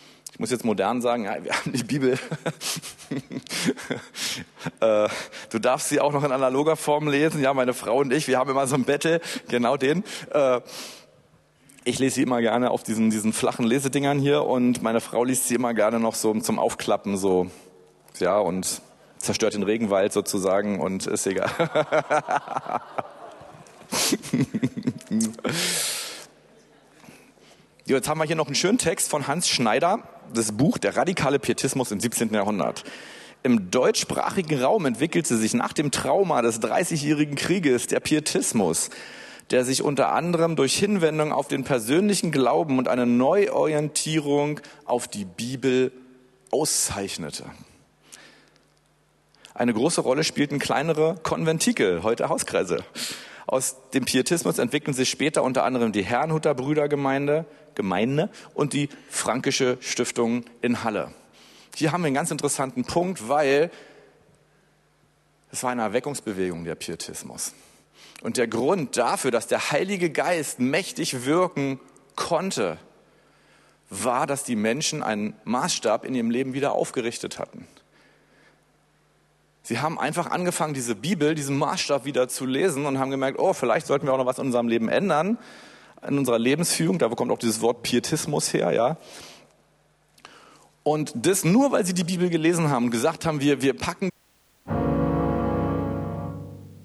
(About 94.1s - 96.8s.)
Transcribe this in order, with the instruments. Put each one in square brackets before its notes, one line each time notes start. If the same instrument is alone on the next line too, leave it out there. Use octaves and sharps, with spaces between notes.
[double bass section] C#2 G2 D3 E3 A#3 C#4